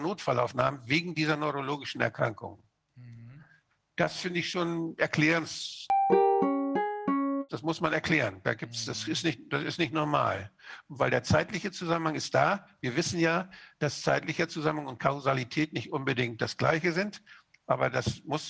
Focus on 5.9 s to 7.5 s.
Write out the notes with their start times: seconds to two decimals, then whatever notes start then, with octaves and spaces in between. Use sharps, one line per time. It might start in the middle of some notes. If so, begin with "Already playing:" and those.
Already playing: G5
6.10 G4 A#4
6.42 C#4
6.75 G#4
7.08 C#4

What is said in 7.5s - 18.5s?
das muss man erklären. Da gibt's, das ist nicht, das ist nicht normal. Weil der zeitliche Zusammenhang ist da. Wir wissen ja, dass zeitlicher Zusammenhang und Kausalität nicht unbedingt das Gleiche sind. Aber das muss